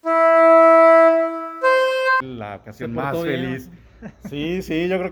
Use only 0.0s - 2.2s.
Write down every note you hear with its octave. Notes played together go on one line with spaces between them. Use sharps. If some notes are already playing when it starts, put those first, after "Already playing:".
E4
C5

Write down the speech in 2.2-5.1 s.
la ocasión más feliz. Sí, sí, yo creo